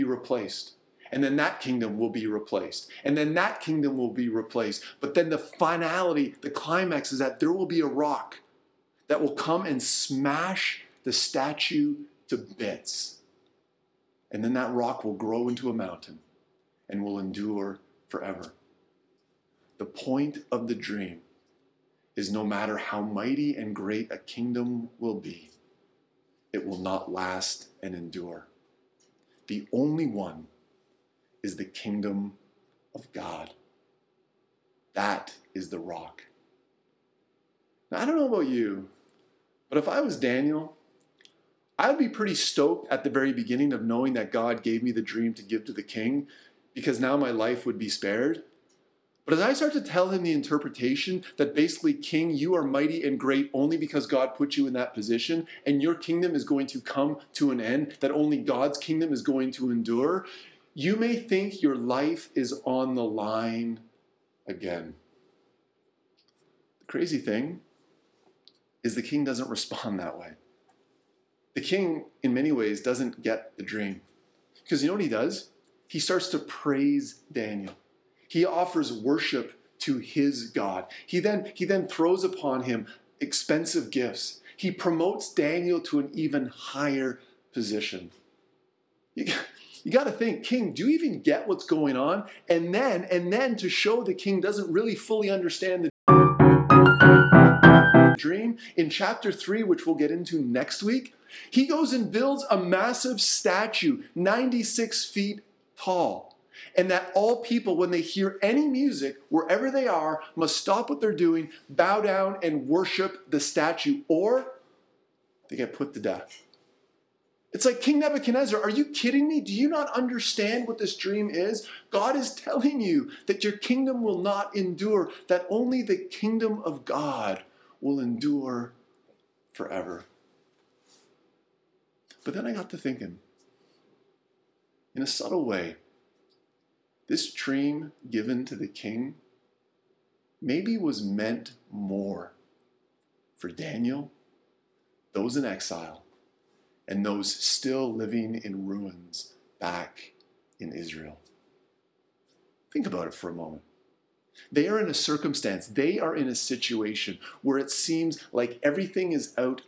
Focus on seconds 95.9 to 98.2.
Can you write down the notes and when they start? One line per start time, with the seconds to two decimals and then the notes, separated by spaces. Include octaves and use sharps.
96.08 D#2 C#3 F#3 D6
96.40 D#2 C#3 F#3
96.69 D#2 C#3 F#3 D#6
96.86 F6
97.00 D#2 C#3 F#3 F#6
97.32 F1 E2 C3 E3
97.63 F1 E2 C3 E3 G6
97.94 C3 E3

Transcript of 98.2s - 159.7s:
dream, in chapter 3, which we'll get into next week, he goes and builds a massive statue, 96 feet tall. And that all people, when they hear any music, wherever they are, must stop what they're doing, bow down, and worship the statue, or they get put to death. It's like King Nebuchadnezzar, are you kidding me? Do you not understand what this dream is? God is telling you that your kingdom will not endure, that only the kingdom of God will endure forever. But then I got to thinking, in a subtle way, this dream given to the king maybe was meant more for Daniel, those in exile, and those still living in ruins back in Israel. Think about it for a moment. They are in a circumstance, they are in a situation where it seems like everything is out